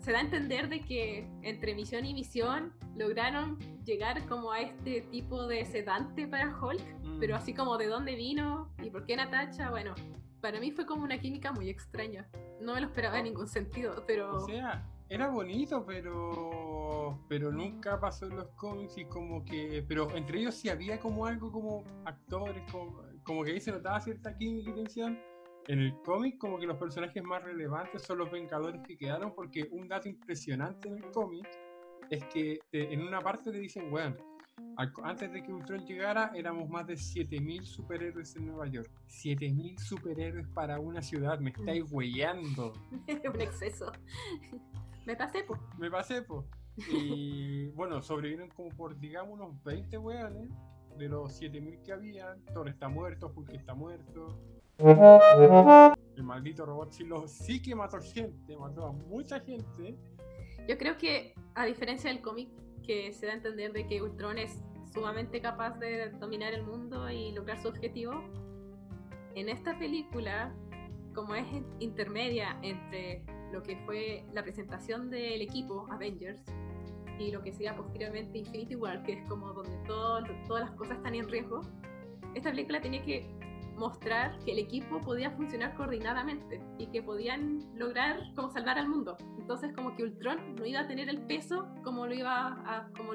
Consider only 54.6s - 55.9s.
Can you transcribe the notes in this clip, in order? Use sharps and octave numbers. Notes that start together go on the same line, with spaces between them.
D#3
G#3
D#5
D3
F#3
D4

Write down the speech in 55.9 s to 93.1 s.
El maldito robot sí, lo, sí que mató gente, mató a mucha gente. Yo creo que, a diferencia del cómic, que se da a entender de que Ultron es sumamente capaz de dominar el mundo y lograr su objetivo, en esta película, como es intermedia entre lo que fue la presentación del equipo Avengers y lo que sería posteriormente Infinity War, que es como donde todo, todas las cosas están en riesgo, esta película tenía que mostrar que el equipo podía funcionar coordinadamente y que podían lograr como salvar al mundo. Entonces como que Ultron no iba a tener el peso como lo iba a, como